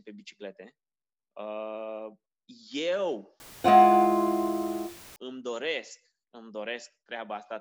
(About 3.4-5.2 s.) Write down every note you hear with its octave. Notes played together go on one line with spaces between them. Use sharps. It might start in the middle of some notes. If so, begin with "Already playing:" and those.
G#3 E4 F4 F#5